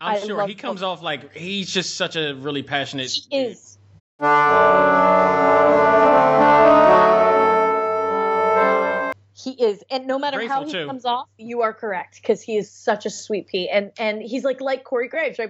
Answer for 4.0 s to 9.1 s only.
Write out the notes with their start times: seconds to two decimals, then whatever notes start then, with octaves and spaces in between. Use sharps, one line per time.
4.22 D3 D4
4.45 F#2
4.71 F#3
4.94 F#2
5.18 D3
5.43 F#2
5.66 A3 D4
5.91 A3
6.02 C4
6.15 D3
6.38 A3 D4
6.62 A3 D#4
6.87 F#3 F#4
7.11 F#2 A4
7.36 F#2
7.59 F#2
7.83 F#2
8.07 G3
8.31 F#2
8.56 G3 C5
8.79 F#2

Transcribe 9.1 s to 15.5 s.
He is, and no matter how he too. comes off, you are correct because he is such a sweet pea, and and he's like like Corey Graves, right?